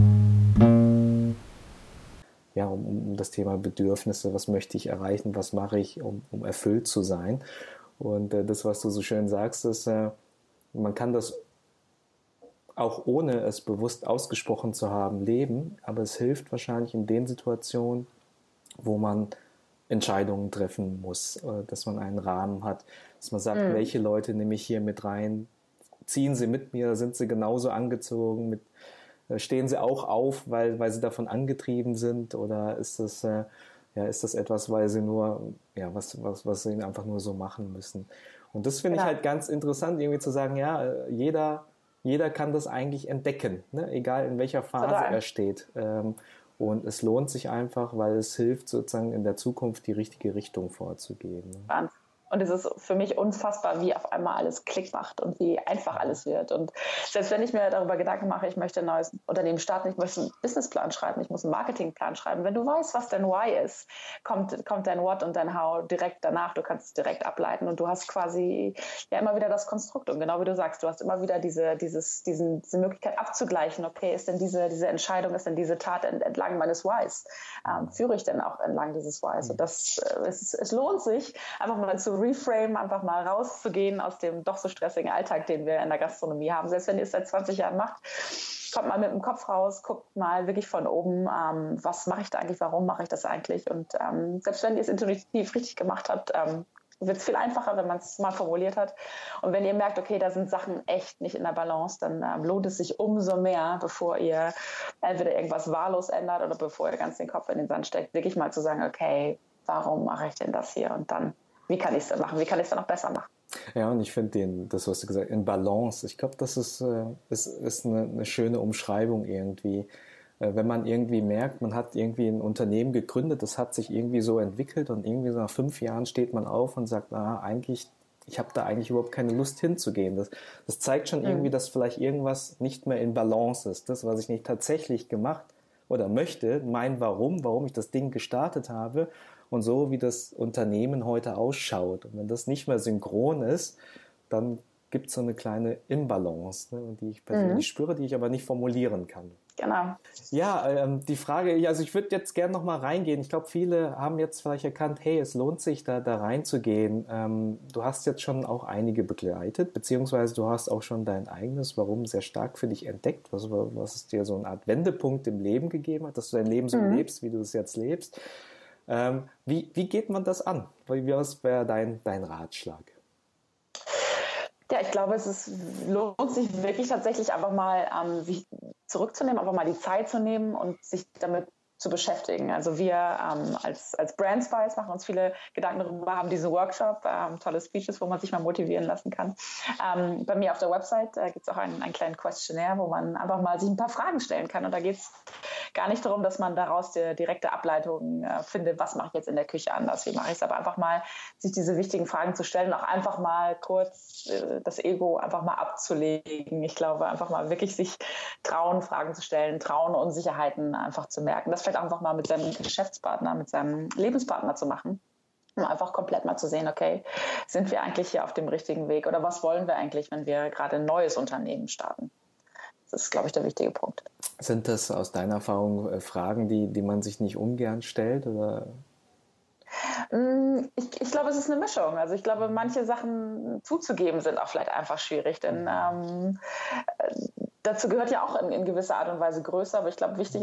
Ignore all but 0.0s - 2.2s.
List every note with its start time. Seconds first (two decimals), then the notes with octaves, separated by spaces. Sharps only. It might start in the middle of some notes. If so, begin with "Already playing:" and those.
Already playing: G#2
0.56 G#2
0.60 A#2